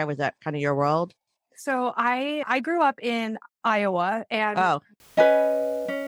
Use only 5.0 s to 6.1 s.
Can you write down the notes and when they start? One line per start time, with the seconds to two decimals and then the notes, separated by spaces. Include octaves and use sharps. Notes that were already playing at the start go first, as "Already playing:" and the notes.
5.17 C#4 B4 D#5 G#5
5.88 C#4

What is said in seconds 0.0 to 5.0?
Was that kind of your world? So I I grew up in Iowa and oh,